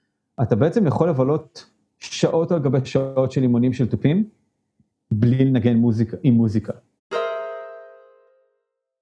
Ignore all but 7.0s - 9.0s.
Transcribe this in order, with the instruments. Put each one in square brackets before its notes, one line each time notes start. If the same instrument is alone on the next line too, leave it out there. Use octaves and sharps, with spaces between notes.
[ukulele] G#4 A#4 C5 E5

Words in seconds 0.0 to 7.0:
אתה בעצם יכול לבלות שעות על גבי שעות של אימונים של תופים, בלי לנגן מוזיקה, עם מוזיקה.